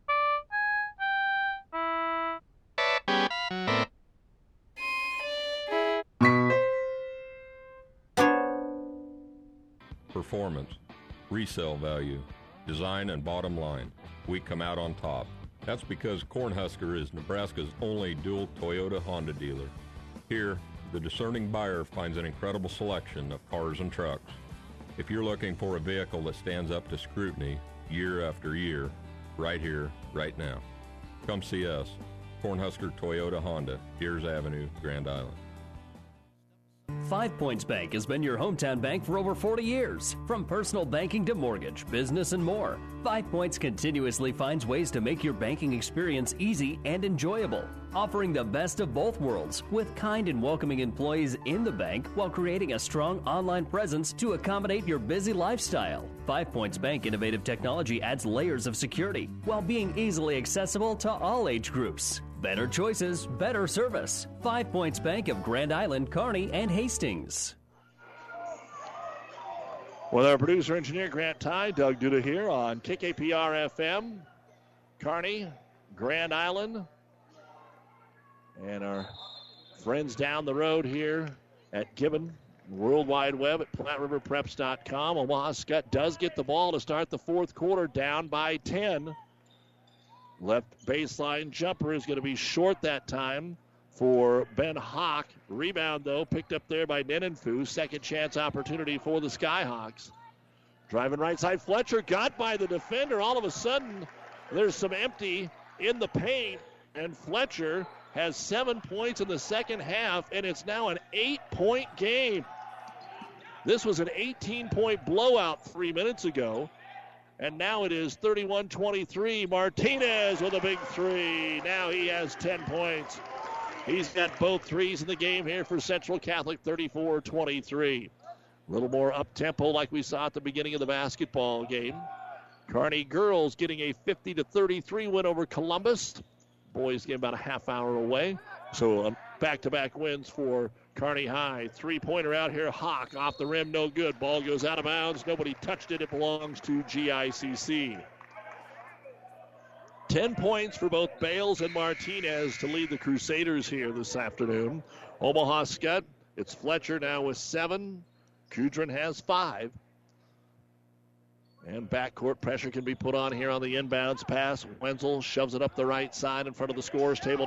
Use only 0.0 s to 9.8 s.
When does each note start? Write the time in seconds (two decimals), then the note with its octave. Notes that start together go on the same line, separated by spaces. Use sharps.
0.09 D5
0.53 G#5
1.01 G5
1.74 E4
2.78 B4 C#5 D5 E5 A5
3.08 G3 B3 C#4 G4 G#4
3.30 F5 B5
3.51 F#3
3.67 A2 B3 C4 A#4 D5 E5
4.79 C6 D#7
5.23 D5
5.68 E4 G#4
6.21 B2 C#6 B6
6.50 C5
8.17 B3 D4 C5 C#5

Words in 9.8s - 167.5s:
performance, resale value, design, and bottom line, we come out on top. That's because Cornhusker is Nebraska's only dual Toyota Honda dealer. Here, the discerning buyer finds an incredible selection of cars and trucks. If you're looking for a vehicle that stands up to scrutiny year after year, right here, right now, come see us. Cornhusker Toyota Honda, Diers Avenue, Grand Island. Five Points Bank has been your hometown bank for over 40 years. From personal banking to mortgage, business, and more, Five Points continuously finds ways to make your banking experience easy and enjoyable, offering the best of both worlds with kind and welcoming employees in the bank while creating a strong online presence to accommodate your busy lifestyle. Five Points Bank innovative technology adds layers of security while being easily accessible to all age groups. Better choices, better service. Five Points Bank of Grand Island, Kearney, and Hastings. With our producer engineer Grant Ty, Doug Duda here on KKPR FM, Kearney, Grand Island, and our friends down the road here at Gibbon World Wide Web at PlatteRiverPreps.com. Omaha Skutt does get the ball to start the fourth quarter down by 10. Left baseline jumper is going to be short that time for Ben Hawk. Rebound, though, picked up there by Nenenfu. Second chance opportunity for the Skyhawks. Driving right side, Fletcher got by the defender. All of a sudden, there's some empty in the paint, and Fletcher has seven points in the second half, and it's now an eight point game. This was an 18 point blowout three minutes ago. And now it is 31 23. Martinez with a big three. Now he has 10 points. He's got both threes in the game here for Central Catholic 34 23. A little more up tempo like we saw at the beginning of the basketball game. Kearney girls getting a 50 to 33 win over Columbus. Boys game about a half hour away. So back to back wins for Kearney High. Three pointer out here. Hawk off the rim. No good. Ball goes out of bounds. Nobody touched it. It belongs to GICC. 10 points for both Bales and Martinez to lead the Crusaders here this afternoon. Omaha Skutt, it's Fletcher now with seven. Kudrin has five. And backcourt pressure can be put on here on the inbounds pass. Wenzel shoves it up the right side in front of the scorers table.